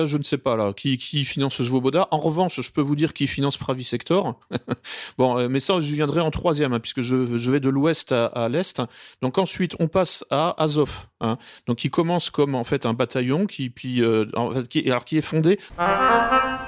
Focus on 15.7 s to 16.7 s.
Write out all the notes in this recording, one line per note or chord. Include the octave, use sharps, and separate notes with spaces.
F3
G3
C4
A#3
C4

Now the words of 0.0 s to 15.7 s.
je ne sais pas là qui, qui finance Svoboda. En revanche, je peux vous dire qui finance Pravi Sector. bon, euh, mais ça je viendrai en troisième hein, puisque je, vais de l'ouest à, à l'est. Donc ensuite, on passe à Azov. Hein, donc qui commence comme en fait un bataillon qui puis euh, qui, alors qui est fondé